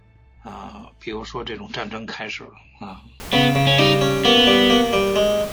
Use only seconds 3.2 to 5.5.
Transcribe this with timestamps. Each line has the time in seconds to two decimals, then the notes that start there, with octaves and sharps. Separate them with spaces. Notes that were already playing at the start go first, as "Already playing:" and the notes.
3.33 C#3 B3
3.55 C#3
3.67 C#4
3.78 G3 D#4
4.01 C#4
4.25 A#3 B3
4.47 G3
4.70 A#3
4.93 G3
5.16 G#3